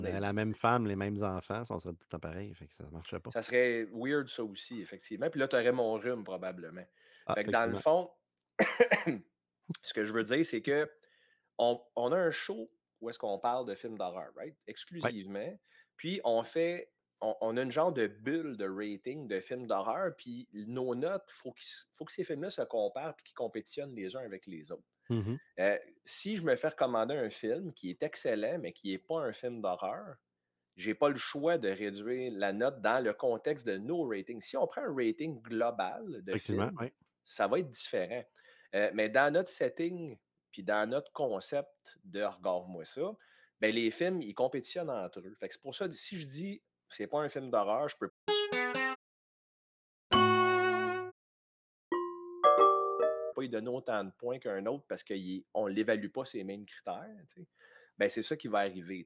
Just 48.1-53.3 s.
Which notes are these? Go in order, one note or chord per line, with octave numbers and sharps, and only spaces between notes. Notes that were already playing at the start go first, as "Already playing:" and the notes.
G#4
B3
C4
A2 F#4 C#6 F#7
F4 C6
A#4 C5 D5 F#5 D6
G4 A#4 G5 D6
A#4 D#5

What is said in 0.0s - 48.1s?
avis. la même femme, les mêmes enfants, ça, on serait tout le temps pareil, fait que ça ne marcherait pas. Ça serait weird, ça aussi, effectivement. Puis là, tu aurais mon rhume, probablement. Ah, Fait que dans le fond, ce que je veux dire, c'est que on, on a un show où est-ce qu'on parle de films d'horreur, right? Exclusivement. Puis on fait, on, on a une genre de bulle de rating de films d'horreur, puis nos notes, il faut, faut que ces films-là se comparent puis qu'ils compétitionnent les uns avec les autres. Mhm. Euh, si je me fais recommander un film qui est excellent, mais qui n'est pas un film d'horreur, j'ai pas le choix de réduire la note dans le contexte de nos ratings. Si on prend un rating global de film, ça va être différent. Euh, mais dans notre setting, puis dans notre concept de regarde-moi ça, ben les films, ils compétitionnent entre eux. Fait que c'est pour ça, si je dis c'est pas un film d'horreur, je peux